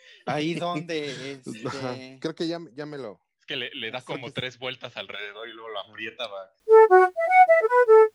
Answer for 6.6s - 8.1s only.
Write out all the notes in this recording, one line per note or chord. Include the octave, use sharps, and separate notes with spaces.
A4
F#4
E5
F#5
E5
A4
B4
A4